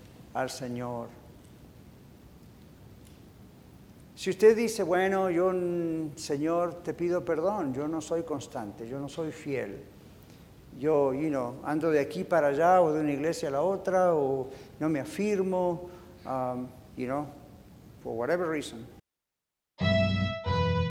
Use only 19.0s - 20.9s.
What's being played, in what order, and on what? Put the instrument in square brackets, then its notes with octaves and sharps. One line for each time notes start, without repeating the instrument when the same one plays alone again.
[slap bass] B1 G2 G#3 [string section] E5
[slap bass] E1 F#2 [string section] B4